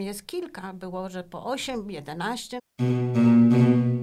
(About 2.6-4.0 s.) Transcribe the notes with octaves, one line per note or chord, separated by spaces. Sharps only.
B2
A#2
B2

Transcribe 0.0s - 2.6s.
jest kilka, było, że po 8, 11